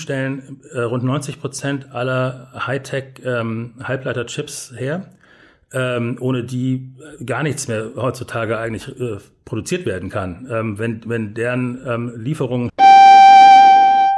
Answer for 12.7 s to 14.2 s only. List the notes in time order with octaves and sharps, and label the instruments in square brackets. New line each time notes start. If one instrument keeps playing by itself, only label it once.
[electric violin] G5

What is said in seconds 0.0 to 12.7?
stellen äh, rund 90 Prozent aller Hightech-Halbleiter-Chips ähm, her ähm, ohne die gar nichts mehr heutzutage eigentlich äh, produziert werden kann. Ähm, wenn, wenn deren ähm, Lieferungen